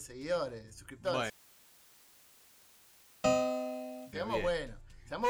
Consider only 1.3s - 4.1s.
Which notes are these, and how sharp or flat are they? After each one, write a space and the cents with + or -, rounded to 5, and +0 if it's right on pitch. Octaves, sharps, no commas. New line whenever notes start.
C4 -40 D#5 +0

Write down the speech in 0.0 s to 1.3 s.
seguidores, suscriptores. Bueno,